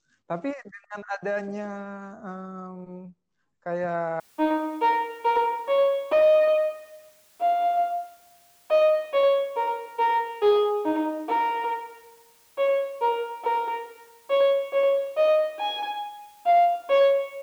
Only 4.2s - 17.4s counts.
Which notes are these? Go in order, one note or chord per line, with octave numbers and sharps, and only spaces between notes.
D#4
A#4
A#4
C#5
D#5
F5
D#5
C#5
A#4
A#4
G#4
D#4
A#4
C#5
A#4
A#4
C#5
C#5
D#5
G#5
F5
C#5